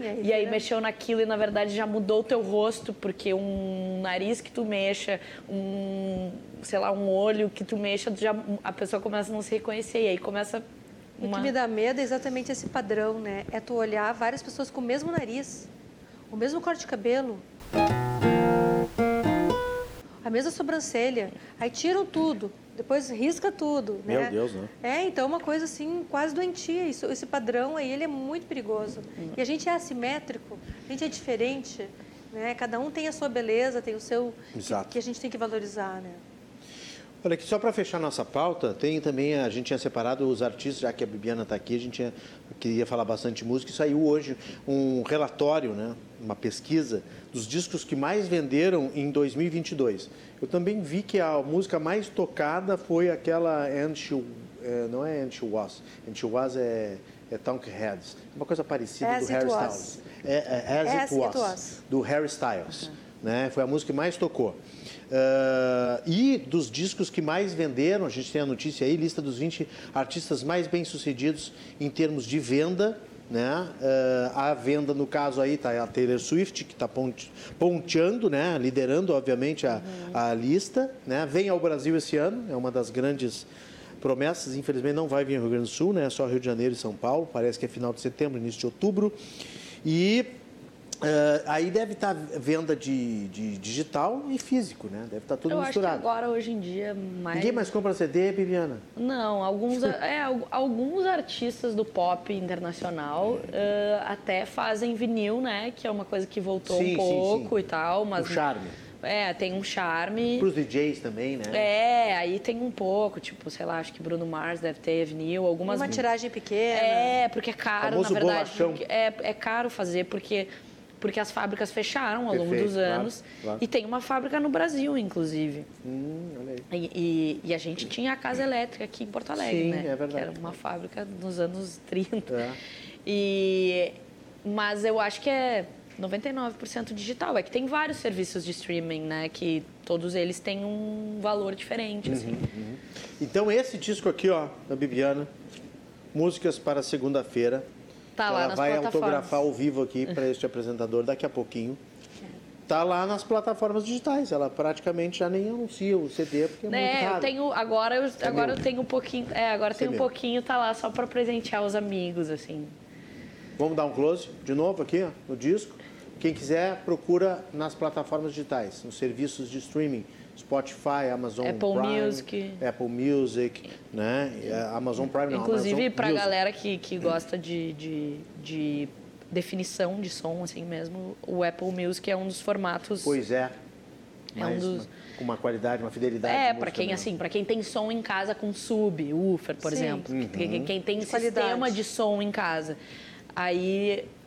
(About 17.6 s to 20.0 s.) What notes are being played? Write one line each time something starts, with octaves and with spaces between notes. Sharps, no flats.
E2 D#5 G#5
B2
D#3 F3 A#3
A#3
F3 D#4 F4
B4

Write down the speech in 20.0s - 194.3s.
a mesma sobrancelha, aí tiram tudo, depois risca tudo, Meu né? Deus, né? É, então é uma coisa assim, quase doentia. Isso, esse padrão aí, ele é muito perigoso. E a gente é assimétrico, a gente é diferente, né? Cada um tem a sua beleza, tem o seu... Exato. Que, que a gente tem que valorizar, né? Olha aqui, só para fechar nossa pauta, tem também, a gente tinha separado os artistas, já que a Bibiana está aqui, a gente tinha, queria falar bastante de música, e saiu hoje um relatório, né, uma pesquisa dos discos que mais venderam em 2022. Eu também vi que a música mais tocada foi aquela And She, eh, não é And She Was, And She Was é, é Tonk Heads, uma coisa parecida As do Harry. Styles. É, é As, As It, It was, Was. do Harry Styles. Né? Foi a música que mais tocou. Ah, e dos discos que mais venderam, a gente tem a notícia aí, lista dos 20 artistas mais bem-sucedidos em termos de venda. Né? Ah, a venda, no caso aí, está a Taylor Swift, que está ponteando, né? liderando, obviamente, a, a lista. Né? Vem ao Brasil esse ano, é uma das grandes promessas. Infelizmente, não vai vir ao Rio Grande do Sul, né? só Rio de Janeiro e São Paulo. Parece que é final de setembro, início de outubro. E Ah, aí deve estar venda de, de digital e físico, né? Deve estar tudo Eu acho que misturado. agora, hoje em dia, mais... Ninguém mais compra CD, Bibiana? Não, alguns, é, al- alguns artistas do pop internacional eh, até fazem vinil, né? Que é uma coisa que voltou Sim, sim, um pouco sim. e tal. Mas, O charme. É, tem um charme. Para os DJs também, né? É, aí tem um pouco, tipo, sei lá, acho que Bruno Mars deve ter vinil, algumas... Uma tiragem pequena. É, porque é caro, Famoso na verdade. É, é caro fazer, porque, porque as fábricas fecharam ao longo Perfeito, dos claro, anos. claro. E tem uma fábrica no Brasil, inclusive. Hum, olha aí. E, e- e a gente tinha a Casa Elétrica aqui em Porto Alegre, Sim, né? é verdade. Que era uma fábrica nos anos 30. É. E, mas eu acho que é 99% digital. É que tem vários serviços de streaming, né? Que todos eles têm um valor diferente, assim. Então esse disco aqui, ó, da Bibiana, Músicas para segunda-feira. Tá lá Ela nas vai autografar ao vivo aqui para este apresentador daqui a pouquinho. Tá lá nas plataformas digitais. Ela praticamente já nem anuncia o CD porque é, muito É, raro. eu tenho. Agora eu, agora meu. eu tenho um pouquinho. É, agora tem é um meu. pouquinho, tá lá só pra presentear os amigos, assim. Vamos dar um close de novo aqui ó, no disco. Quem quiser, procura nas plataformas digitais, nos serviços de streaming. Spotify, Amazon Apple Prime, Music. Apple Music, né? E a Amazon Prime não, Inclusive, pra Music. galera que, que gosta de, de, de definição de som, assim mesmo, o Apple Music é um dos formatos. Pois é. É um dos- com uma qualidade, uma fidelidade. É, de pra música quem mesmo. assim, para quem tem som em casa com sub, woofer, por Sim. exemplo, Uhum. quem, quem tem qualidade. sistema de som em casa, aí